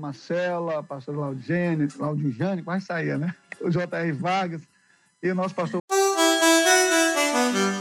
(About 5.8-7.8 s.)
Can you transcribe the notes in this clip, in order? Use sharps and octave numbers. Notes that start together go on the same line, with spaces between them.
G4
E4
E4
F#4
E4
D4
B3
G3